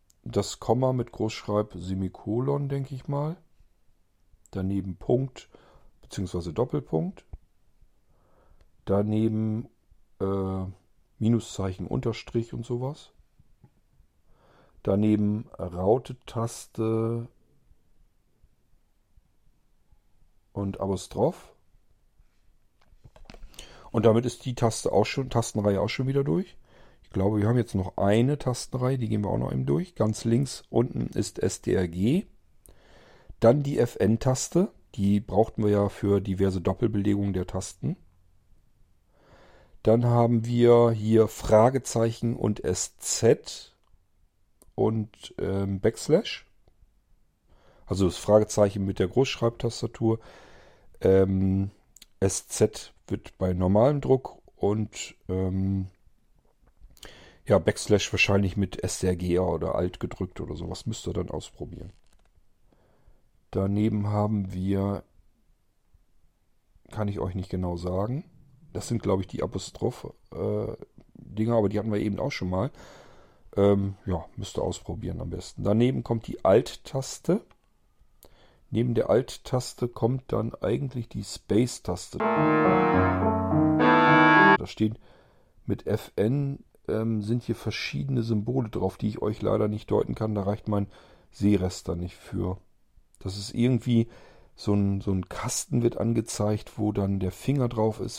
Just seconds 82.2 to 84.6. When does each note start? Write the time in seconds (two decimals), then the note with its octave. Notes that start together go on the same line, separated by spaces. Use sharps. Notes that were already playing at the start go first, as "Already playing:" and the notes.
Already playing: A#2 A3
82.36 D#3
82.65 F#3
82.93 F#2
83.22 A3
83.51 D#3
83.79 A2 B3
84.07 D#3
84.36 G3